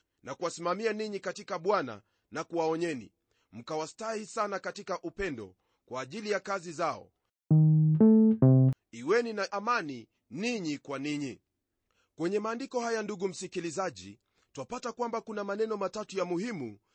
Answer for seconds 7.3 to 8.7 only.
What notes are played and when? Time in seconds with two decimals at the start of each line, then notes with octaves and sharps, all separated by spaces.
7.51 D#3
8.01 A3
8.42 C3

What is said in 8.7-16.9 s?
Iweni na amani ninyi kwa ninyi. Kwenye maandiko haya ndugu msikilizaji twapata kwamba kuna maneno matatu ya muhimu